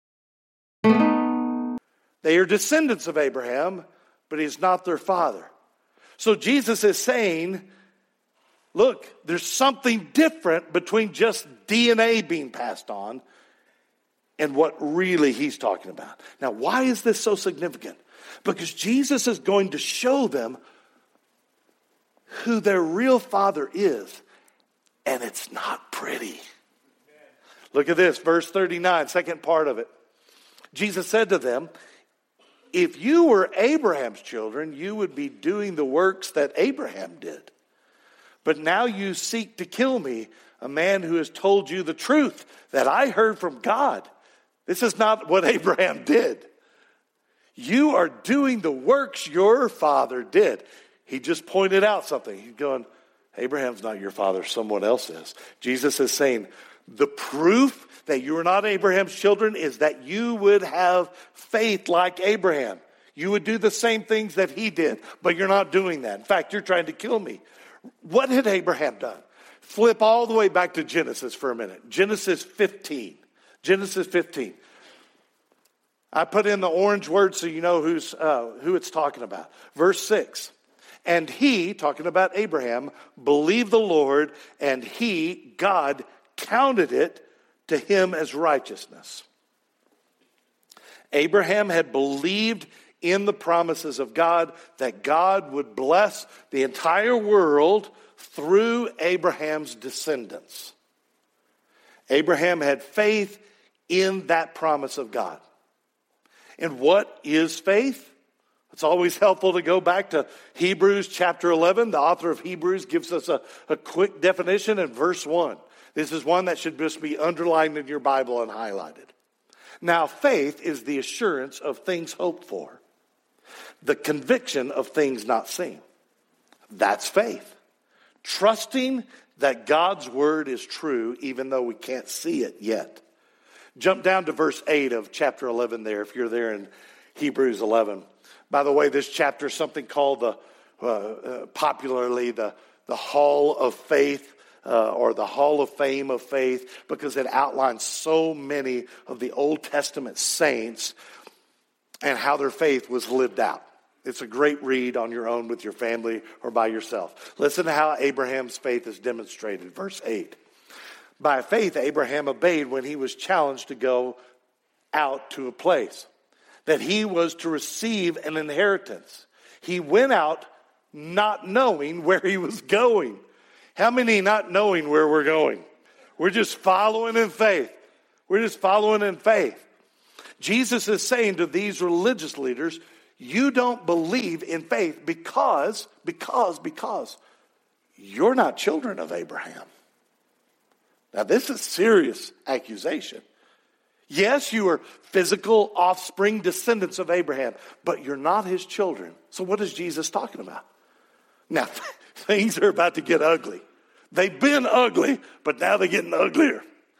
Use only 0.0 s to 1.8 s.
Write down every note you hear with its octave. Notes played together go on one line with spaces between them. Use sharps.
A3
B3
A3
D#4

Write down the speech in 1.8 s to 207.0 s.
They are descendants of Abraham, but he's not their father. So Jesus is saying, look, there's something different between just DNA being passed on and what really he's talking about. Now, why is this so significant? Because Jesus is going to show them who their real father is, and it's not pretty. Look at this, verse 39, second part of it. Jesus said to them, If you were Abraham's children, you would be doing the works that Abraham did. But now you seek to kill me, a man who has told you the truth that I heard from God. This is not what Abraham did. You are doing the works your father did. He just pointed out something. He's going, Abraham's not your father, someone else is. Jesus is saying, the proof that you are not Abraham's children is that you would have faith like Abraham. You would do the same things that he did, but you're not doing that. In fact, you're trying to kill me. What had Abraham done? Flip all the way back to Genesis for a minute. Genesis 15. Genesis 15. I put in the orange word so you know who's, uh, who it's talking about. Verse 6. And he, talking about Abraham, believed the Lord, and he, God, counted it to him as righteousness. Abraham had believed in the promises of God that God would bless the entire world through Abraham's descendants. Abraham had faith in that promise of God. And what is faith? It's always helpful to go back to Hebrews chapter 11. The author of Hebrews gives us a, a quick definition in verse 1. This is one that should just be underlined in your Bible and highlighted. Now, faith is the assurance of things hoped for, the conviction of things not seen. That's faith. Trusting that God's word is true, even though we can't see it yet. Jump down to verse 8 of chapter 11 there, if you're there in Hebrews 11. By the way, this chapter is something called the, uh, uh, popularly, the, the Hall of Faith. Uh, or the Hall of Fame of Faith, because it outlines so many of the Old Testament saints and how their faith was lived out. It's a great read on your own with your family or by yourself. Listen to how Abraham's faith is demonstrated. Verse 8. By faith, Abraham obeyed when he was challenged to go out to a place, that he was to receive an inheritance. He went out not knowing where he was going. How many not knowing where we're going? We're just following in faith. We're just following in faith. Jesus is saying to these religious leaders, you don't believe in faith because, because, because you're not children of Abraham. Now, this is serious accusation. Yes, you are physical offspring descendants of Abraham, but you're not his children. So, what is Jesus talking about? Now, things are about to get ugly. They've been ugly, but now they're getting uglier.